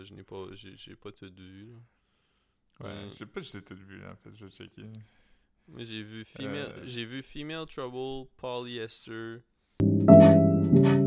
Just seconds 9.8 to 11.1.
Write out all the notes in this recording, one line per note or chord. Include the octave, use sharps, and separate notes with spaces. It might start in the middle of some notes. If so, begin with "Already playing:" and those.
Already playing: G#2 E3 G3 C#4
G2 E3 G#3 C#4 E5
C#3 G3 C#4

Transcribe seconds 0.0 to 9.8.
Je n'ai pas, j'ai j'ai pas tout vu, là. Ouais, Ouais. je sais pas si je les ai toutes vues, en fait, je vais checker. Moi, j'ai vu Female, Euh. j'ai vu Female Trouble, Polyester,